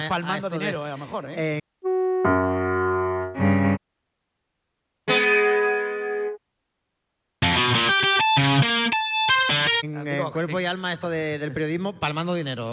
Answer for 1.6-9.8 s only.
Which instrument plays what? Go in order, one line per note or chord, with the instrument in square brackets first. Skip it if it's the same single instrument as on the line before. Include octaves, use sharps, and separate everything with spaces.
[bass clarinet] F#4
[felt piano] F#2
[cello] G2 C#3
[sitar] G#3 B3
[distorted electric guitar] F2
B2
A#2
G4
G4
A5
C#3
A#3
A5
C5
D3
A#4